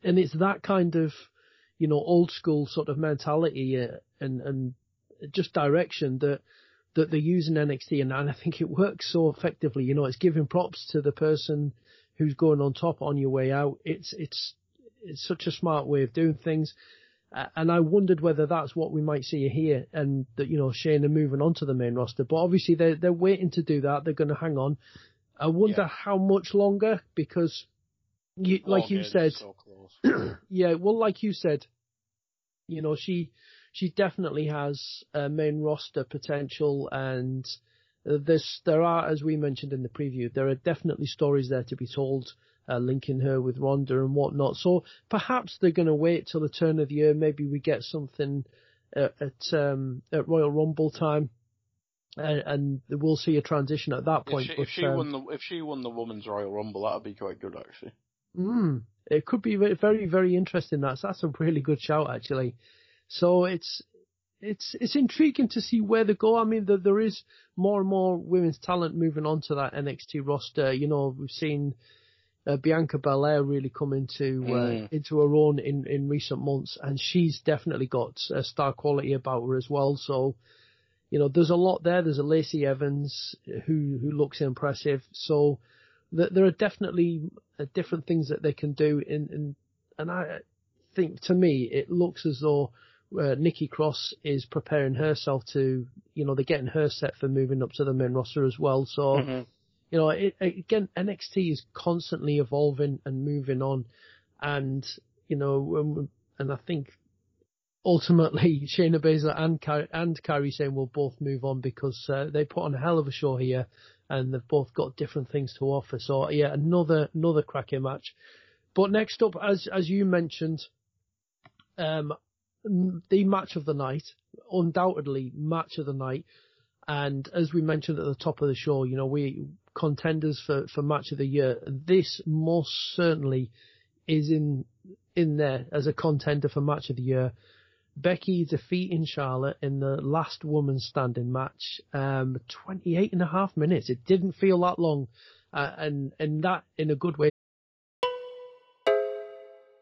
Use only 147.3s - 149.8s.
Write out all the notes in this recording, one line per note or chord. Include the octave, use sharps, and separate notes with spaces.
B4 B5
G#4 C5 E5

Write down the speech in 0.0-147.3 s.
and it's that kind of, you know, old school sort of mentality uh, and, and just direction that, that they use in NXT and, and I think it works so effectively. You know, it's giving props to the person who's going on top on your way out. It's, it's, it's such a smart way of doing things. Uh, and I wondered whether that's what we might see here and that, you know, Shane Shayna moving on to the main roster. But obviously they're, they're waiting to do that. They're going to hang on. I wonder Yeah. how much longer because you, like you said, so close. yeah, well, like you said, you know, she, she definitely has uh, main roster potential and there's, there are, as we mentioned in the preview, there are definitely stories there to be told, uh, linking her with Ronda and whatnot. So perhaps they're going to wait till the turn of the year. Maybe we get something uh, at, um, at Royal Rumble time. And, and we'll see a transition at that If point. she, if she um, won the if she won the women's Royal Rumble, that'd be quite good actually. Mm, it could be very, very interesting. That's that's a really good shout, actually. So it's it's it's intriguing to see where they go. I mean, there, there is more and more women's talent moving on to that NXT roster. You know, we've seen uh, Bianca Belair really come into uh, Mm. into her own in in recent months, and she's definitely got uh, star quality about her as well. So. You know, there's a lot there. There's a Lacey Evans who who looks impressive. So th- there are definitely uh, different things that they can do in, in and I think to me it looks as though uh, Nikki Cross is preparing herself to, you know, they're getting her set for moving up to the main roster as well. So, you know, it, again, NXT is constantly evolving and moving on, and you know, and I think ultimately Shayna Baszler and Ky- and Kairi Sane will both move on because uh, they put on a hell of a show here, and they've both got different things to offer. So yeah, another another cracking match. But next up, as as you mentioned, um, the match of the night, undoubtedly match of the night, and as we mentioned at the top of the show, you know we contenders for for match of the year. This most certainly is in in there as a contender for match of the year. Becky defeating Charlotte in the last woman standing match, um, 28 and a half minutes. It didn't feel that long, uh, and, and that in a good way.